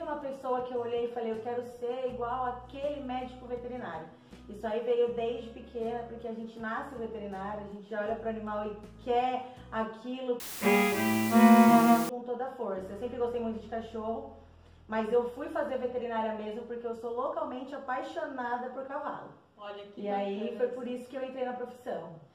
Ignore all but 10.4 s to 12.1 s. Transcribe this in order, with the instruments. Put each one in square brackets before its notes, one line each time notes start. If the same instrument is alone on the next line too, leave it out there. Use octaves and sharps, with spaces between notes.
[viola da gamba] G3 A#3 G#4
A2 E4 G4
[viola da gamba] A3 F#4 B4 [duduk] A#3
[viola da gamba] E3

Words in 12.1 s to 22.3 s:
com toda a força. Eu sempre gostei muito de cachorro, mas eu fui fazer veterinária mesmo porque eu sou localmente apaixonada por cavalo. Olha que E bacana. aí foi por isso que eu entrei na profissão.